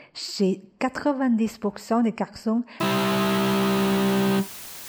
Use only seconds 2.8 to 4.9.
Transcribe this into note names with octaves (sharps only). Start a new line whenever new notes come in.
G3 E4